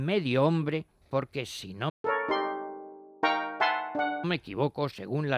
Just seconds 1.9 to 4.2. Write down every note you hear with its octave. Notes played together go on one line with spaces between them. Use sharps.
A4 A#4 C#5
D#4 G4 C6
D#4 A#4 F5 G5 A#5 C#6
E5 F#5 G#5 A5 B5 C6
D4 F#5